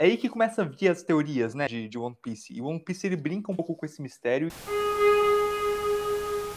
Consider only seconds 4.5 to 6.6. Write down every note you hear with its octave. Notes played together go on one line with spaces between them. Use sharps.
G#4
G#4
G#4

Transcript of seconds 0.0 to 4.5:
aí que começa a vir as teorias, né, de, de One Piece. E o One Piece ele brinca um pouco com esse mistério